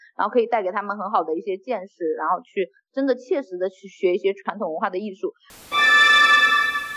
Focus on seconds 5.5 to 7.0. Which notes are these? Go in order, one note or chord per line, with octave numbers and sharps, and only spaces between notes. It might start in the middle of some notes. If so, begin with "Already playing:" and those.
D6 E6 A6